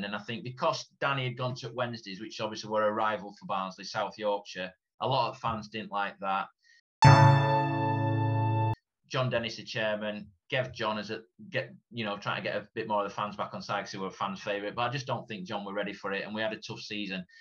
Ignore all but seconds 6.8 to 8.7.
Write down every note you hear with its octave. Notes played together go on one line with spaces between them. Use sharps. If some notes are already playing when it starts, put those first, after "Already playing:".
A2 C#3 A5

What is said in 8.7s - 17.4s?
John Dennis, the chairman, gave John is a get, you know, trying to get a bit more of the fans back on side because he were a fan's favourite. But I just don't think John were ready for it, and we had a tough season.